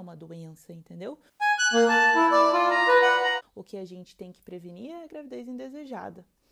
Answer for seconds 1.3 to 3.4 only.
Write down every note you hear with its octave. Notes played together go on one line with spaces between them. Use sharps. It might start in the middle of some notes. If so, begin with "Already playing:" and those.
G#5
F#6
A#3
A5
E4
D5
F4
A#5
B4
F#5
A#5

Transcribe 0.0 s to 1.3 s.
uma doença, entendeu?